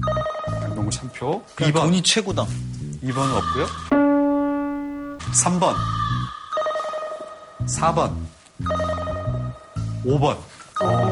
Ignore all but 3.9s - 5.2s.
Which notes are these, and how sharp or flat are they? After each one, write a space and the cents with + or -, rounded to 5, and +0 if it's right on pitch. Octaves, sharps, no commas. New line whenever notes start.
D4 -45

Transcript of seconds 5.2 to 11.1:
3번. 4번. 5번.